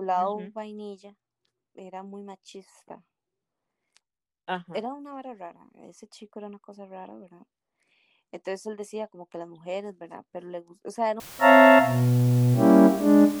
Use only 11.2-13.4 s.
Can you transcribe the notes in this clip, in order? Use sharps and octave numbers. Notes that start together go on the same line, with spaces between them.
C4 C#5 E5 F5 A5 A#5
B2
G3 A#3 C#4 E4 G4
G#3 D4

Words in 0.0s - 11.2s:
lado vainilla era muy machista. Ajá. Era una vara rara, ese chico era una cosa rara, ¿verdad? Entonces él decía como que las mujeres, ¿verdad? Pero le gusta, o sea, era